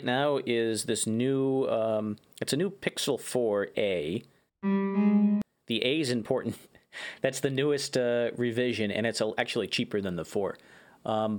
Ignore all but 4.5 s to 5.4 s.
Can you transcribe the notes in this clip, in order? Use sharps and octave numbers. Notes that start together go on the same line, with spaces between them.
G3
G#3